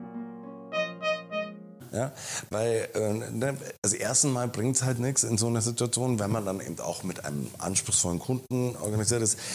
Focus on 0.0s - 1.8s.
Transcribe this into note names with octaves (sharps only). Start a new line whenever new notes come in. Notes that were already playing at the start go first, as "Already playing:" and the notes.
Already playing: A#2 F#3
A#3
C#4
F3 D#5
F3 D#5
G#3 D#5